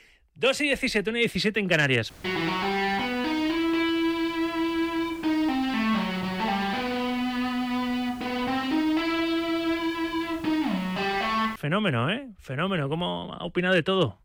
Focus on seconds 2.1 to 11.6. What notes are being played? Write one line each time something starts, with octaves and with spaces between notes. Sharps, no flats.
F#3
E3
F#3
G3
B3
D#4
E4
E4
D#4
C4
A3
G3
F#3
F#3
A3
G3
B3
B3
C4
D#4
E4
D#4
F#3
G3
A3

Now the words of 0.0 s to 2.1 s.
2 y 17, 1 y 17 en Canarias.